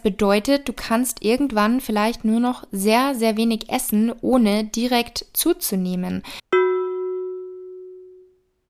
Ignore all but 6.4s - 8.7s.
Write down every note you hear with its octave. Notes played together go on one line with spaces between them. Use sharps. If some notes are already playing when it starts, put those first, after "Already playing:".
F#4 E6